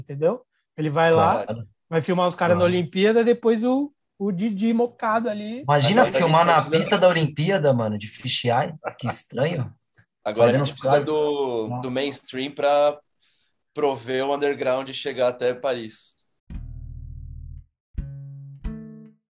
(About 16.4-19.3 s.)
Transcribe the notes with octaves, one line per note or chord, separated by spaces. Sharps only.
D#1 C3
C#3
D#3 A3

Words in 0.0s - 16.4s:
entendeu? Ele vai claro. lá, Vai filmar os caras na Olimpíada, depois o, o Didi mocado ali. Imagina filmar na pista da Olimpíada, mano, de fisheye. Que estranho. Agora Fazendo a gente precisa do, do mainstream para prover o underground e chegar até Paris.